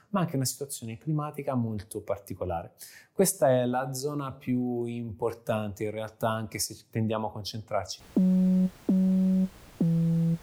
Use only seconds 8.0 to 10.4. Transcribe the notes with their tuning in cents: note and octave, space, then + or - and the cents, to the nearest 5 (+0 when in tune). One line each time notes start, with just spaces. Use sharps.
F#3 +0
F#3 +25
E3 +10